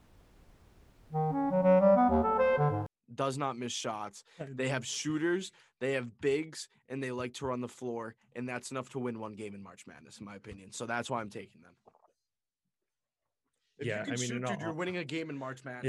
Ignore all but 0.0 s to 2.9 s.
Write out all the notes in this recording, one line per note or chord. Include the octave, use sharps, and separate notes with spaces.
D#3
C#4
F#3
F#3
G3
B3
D#2
A4
C5
D3
G#2